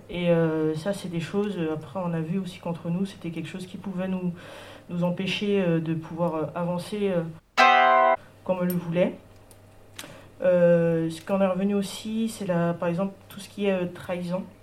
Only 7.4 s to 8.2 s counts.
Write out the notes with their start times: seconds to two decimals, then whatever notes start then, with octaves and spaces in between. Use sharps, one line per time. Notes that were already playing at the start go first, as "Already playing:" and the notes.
7.58 B3 E4 G4 C5